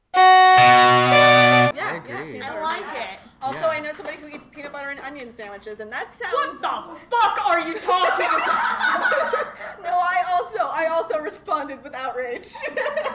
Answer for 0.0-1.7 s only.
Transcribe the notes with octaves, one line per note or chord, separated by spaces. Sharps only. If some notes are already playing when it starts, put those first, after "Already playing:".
F#4
B2
D5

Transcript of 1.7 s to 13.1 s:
Yeah, I agree. peanut I like it. Also, Yeah. I know somebody who eats peanut butter and onion sandwiches, and that sounds. What the fuck are you talking about? No, I also I also responded with outrage.